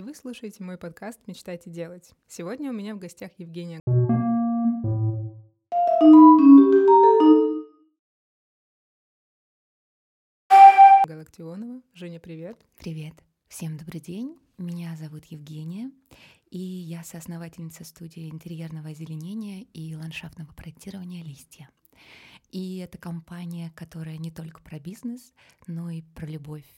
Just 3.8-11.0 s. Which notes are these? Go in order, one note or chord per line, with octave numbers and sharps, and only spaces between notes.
B2
A#3
A2
F5
E5
D#4
B5
C#4
G4
G4
A#5
A4
D#4
G5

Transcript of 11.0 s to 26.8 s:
Галактионова. Женя, привет. Привет. Всем добрый день. Меня зовут Евгения, и я соосновательница студии интерьерного озеленения и ландшафтного проектирования «Листья». И это компания, которая не только про бизнес, но и про любовь